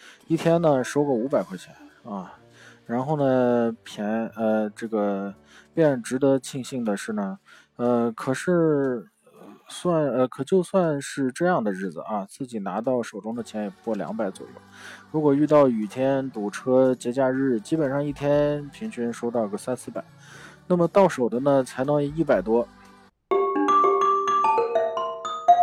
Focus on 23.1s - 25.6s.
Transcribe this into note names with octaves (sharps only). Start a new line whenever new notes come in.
G4
D4
D6
G4
D6
D6
A5
A#4
E5
C6
D#6
F5